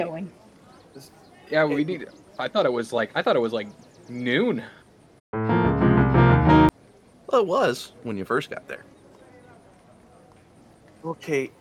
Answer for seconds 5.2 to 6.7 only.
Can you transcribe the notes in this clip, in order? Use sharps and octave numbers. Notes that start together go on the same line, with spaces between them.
A2
F3 A#3
C#2
C3 F3 G#3
C2
C3 F3 A#3
D#2
D#3 F#3 A#3 D#4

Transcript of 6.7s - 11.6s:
Well, it was when you first got there. okay,